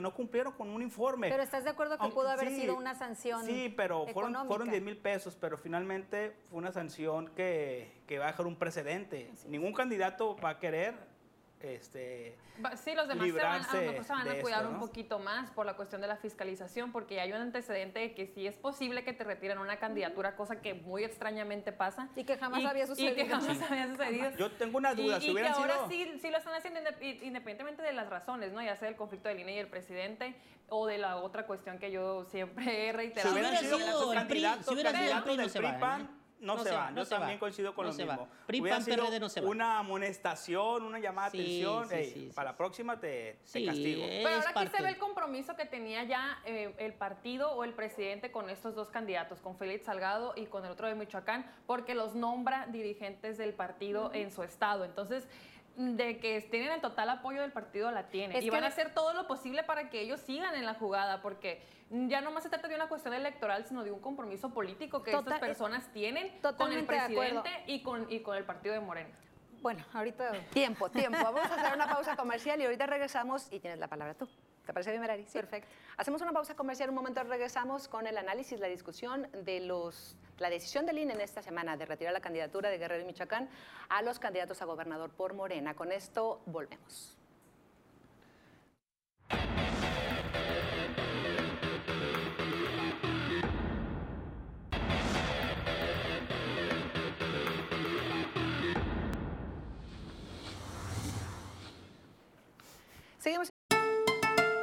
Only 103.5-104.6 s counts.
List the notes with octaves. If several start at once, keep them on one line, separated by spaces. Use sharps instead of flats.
A4
C6
A4
F5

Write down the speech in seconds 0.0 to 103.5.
no cumplieron con un informe. Pero ¿estás de acuerdo que Aunque- pudo haber sí, sido una sanción Sí, pero fueron, económica? fueron 10 mil pesos, pero finalmente fue una sanción que, que va a dejar un precedente. Ningún candidato va a querer este, Sí, los demás se van, a lo librarse mejor se van a de cuidar esto, un poquito más por la cuestión de la fiscalización, porque hay un antecedente de que sí es posible que te retiren una candidatura, cosa que muy extrañamente pasa. Y que jamás había Y que sucedido. jamás Sí. había sucedido. Yo tengo una duda, Y, si y hubieran que ahora sido- sí, sí lo están haciendo indep- independientemente de las razones, ¿no? Ya sea el conflicto del INE y el presidente, o de la otra cuestión que yo siempre he Si reiterado. hubieran hubiera sido PRI, candidatos, si hubiera sido el candidatos PRI, no del PRI-PAN, ¿eh? No, No se se van. va, no Yo se va. también coincido con No lo se va. mismo. PRI, Hubiera PAN, sido PRD no se va. una amonestación, una llamada de Sí, atención. sí, "Ey, sí, sí, para la próxima te, castigo. Pero ahora aquí se ve el compromiso que tenía ya eh, el partido o el presidente con estos dos candidatos, con Félix Salgado y con el otro de Michoacán, porque los nombra dirigentes del partido en su estado. Entonces, de que tienen el total apoyo del partido la tienen Es y van a hacer todo lo posible para que ellos sigan en la jugada porque ya no más se trata de una cuestión electoral sino de un compromiso político que Total- estas personas tienen con el presidente y con, y con el partido de Morena. Bueno, ahorita Tiempo, tiempo. Vamos a hacer una pausa comercial y ahorita regresamos y tienes la palabra tú. ¿Te parece bien, Merari? Sí. Perfecto. Hacemos una pausa comercial, un momento regresamos con el análisis, la discusión de los, la decisión del INE en esta semana de retirar la candidatura de Guerrero y Michoacán a los candidatos a gobernador por Morena. Con esto volvemos. Seguimos